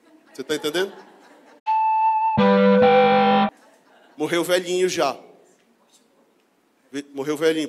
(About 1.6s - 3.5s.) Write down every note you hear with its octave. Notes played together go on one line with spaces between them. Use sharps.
A5
G3 B4
G#3 G5